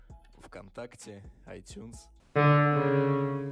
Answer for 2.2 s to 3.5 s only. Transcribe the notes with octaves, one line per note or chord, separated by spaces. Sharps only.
D3
C#3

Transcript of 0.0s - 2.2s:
ВКонтакте, iTunes.